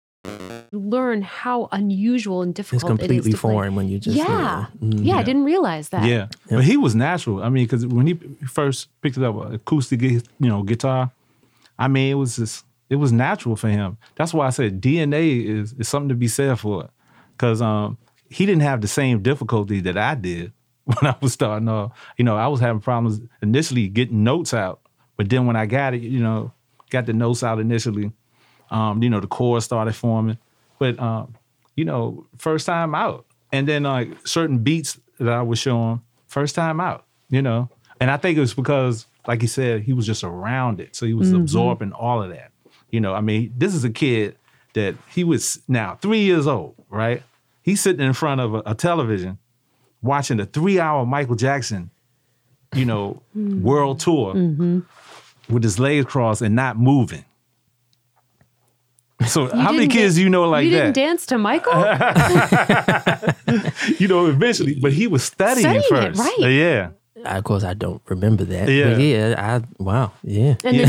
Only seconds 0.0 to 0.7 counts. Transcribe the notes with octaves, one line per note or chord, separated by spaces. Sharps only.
F#2
G#2
F#2
A#2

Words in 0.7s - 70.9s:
learn how unusual and Mm-hmm. It's difficult it is completely to play. foreign when you just Yeah. you know, yeah. I didn't realize that. Yeah, but he was natural. I mean, because when he first picked it up, acoustic, you know, guitar. I mean, it was just it was natural for him. That's why I said DNA is is something to be said for it, because um, he didn't have the same difficulty that I did when I was starting off. You know, I was having problems initially getting notes out, but then when I got it, you know, got the notes out initially, um, you know, the chords started forming. But um, you know, first time out, and then like certain beats that I was showing, first time out, you know, and I think it was because, like he said, he was just around it, so he was absorbing all of that. You know, I mean, this is a kid that he was now three years old, right? He's sitting in front of a, a television watching a three-hour Michael Jackson, you know, world tour with his legs crossed and not moving. So You how many kids dan- you know like you that? didn't dance to Michael? you know, eventually, but he was studying, Studying it, first. right. Uh, yeah. Of course, I don't remember that. Yeah. But yeah, I wow, yeah. And then